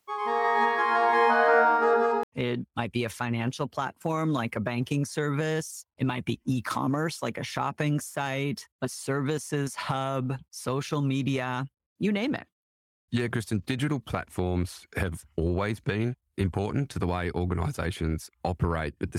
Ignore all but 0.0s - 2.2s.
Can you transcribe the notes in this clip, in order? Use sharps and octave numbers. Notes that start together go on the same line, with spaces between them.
G#4 C#6
C6
A#3 A#5 C#6
G#4
G#5
A#3
A#5
F4 G#5 C6
A#3 A#5 C#6
A#3 G#5 C6
A#3 D#5 F#5
D#4 A#4
A#3
A#3 G#4
A#3 G#4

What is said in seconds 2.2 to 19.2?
It might be a financial platform like a banking service. It might be e-commerce like a shopping site, a services hub, social media, you name it. Yeah, Kristen, digital platforms have always been important to the way organizations operate, but the